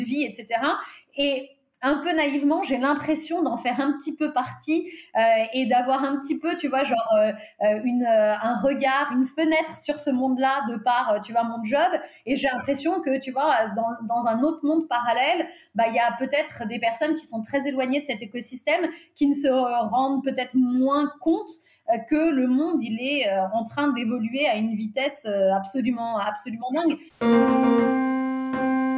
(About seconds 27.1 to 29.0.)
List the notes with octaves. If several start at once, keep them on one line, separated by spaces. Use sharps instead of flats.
A#3
C4
A#3
C4
A#3
C4
C4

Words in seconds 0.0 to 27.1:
vie, etc. Et un peu naïvement, j'ai l'impression d'en faire un petit peu partie euh, et d'avoir un petit peu, tu vois, genre euh, euh, une, un regard, une fenêtre sur ce monde-là de par, tu vois, mon job. Et j'ai l'impression que, tu vois, dans, dans un autre monde parallèle, bah il y a peut-être des personnes qui sont très éloignées de cet écosystème, qui ne se rendent peut-être moins compte euh, que le monde il est euh, en train d'évoluer à une vitesse euh, absolument absolument dingue.